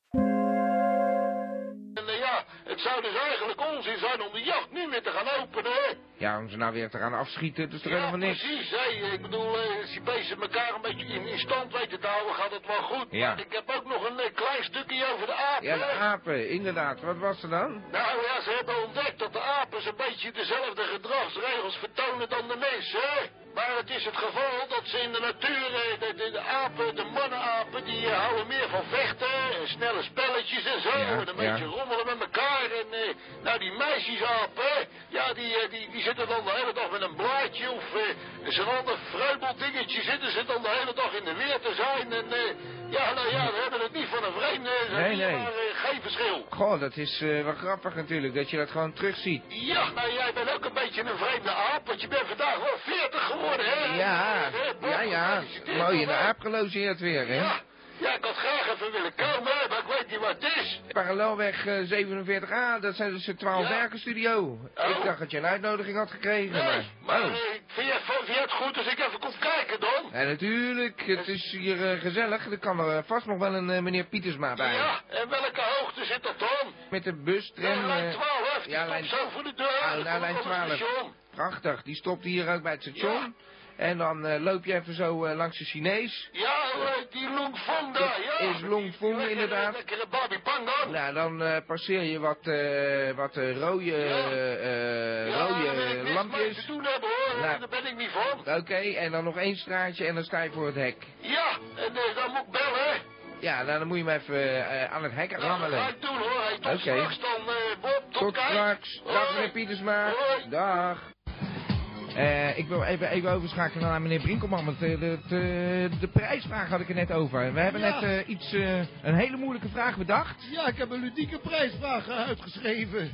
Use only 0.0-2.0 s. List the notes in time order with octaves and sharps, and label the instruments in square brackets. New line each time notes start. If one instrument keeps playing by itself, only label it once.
[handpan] G#3 C4 [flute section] C5 C#5 [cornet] F5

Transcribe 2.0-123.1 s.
En ja, het zou dus eigenlijk onzin zijn om de jacht nu weer te gaan openen. Ja, om ze nou weer te gaan afschieten, dat is toch Ja, helemaal niks. precies. Hè. Ik bedoel, eh, als die beesten elkaar een beetje in, stand weten te houden, gaat het wel goed. Ja. Maar ik heb ook nog een eh, klein stukje over de apen. Ja, de apen, inderdaad. Wat was er dan? Nou ja, ze hebben ontdekt dat de apen een beetje dezelfde gedragsregels vertonen dan de mensen, hè? Maar het is het geval dat ze in de natuur, eh, de, de, de apen, de mannenapen, die eh, houden meer van vechten, en snelle spelletjes en zo, Ja, en een ja. beetje rommelen met elkaar. En eh, nou, die meisjesapen, ja, die, eh, die, die zitten dan de hele dag met een blaadje of eh, zo'n ander vreubel dingetje, zitten ze dan de hele dag in de weer te zijn. En eh, ja, nou ja, we hebben het niet van een vreemde, Nee, maar eh, geen verschil. Goh, dat is eh, wel grappig natuurlijk, dat je dat gewoon terugziet. Ja, nou jij bent ook een beetje een vreemde aap, want je bent vandaag wel 40 geworden, hè? Ja, Hè, Bob, ja, ja. Mooi in de aap gelogeerd weer, hè? Ja, ja, ik had graag even willen komen, maar ik weet niet wat het is. Parallelweg eh, 47A, dat zijn dus de 12 Ja. werken studio. Ik dacht dat je een uitnodiging had gekregen, maar... Maar Oh. eh, vind, je, vind je het goed als ik even kom kijken dan? Ja, natuurlijk. Het is hier eh, gezellig. Er kan er eh, vast nog wel een eh, meneer Pietersma bij. Ja, en welke hoogte zit dat dan? Met de bus, tram... Ja, lijn eh, 12, die ja, lijn- zo voor de deur. Nou, lijn komt van het 12. station. Prachtig. Die stopt hier ook bij het station. En dan eh, loop je even zo eh, langs de Chinees. Ja, eh, die Long Fong daar, ja. Is Long Fong inderdaad. Lekkere Barbie Pang dan. Nou, dan passeer je wat, eh, wat rode, eh, Ja, rode mee lampjes. te doen hebben hoor, Nou. daar ben ik niet van. Oké, en dan nog één straatje en dan sta je voor het hek. Ja, en dan moet ik bellen. Ja, nou, dan moet je hem even aan het hek Ja, dat rammelen. ga ik doen hoor. Tot Oké. straks dan, Bob. Tot, Tot straks. Dag meneer Pietersma. Hoi. Dag. Eh, ik wil even, even overschakelen naar meneer Brinkelman, want eh, de, de, de prijsvraag had ik er net over. We hebben Ja. net eh, iets, een hele moeilijke vraag bedacht. Ja, ik heb een ludieke prijsvraag uitgeschreven.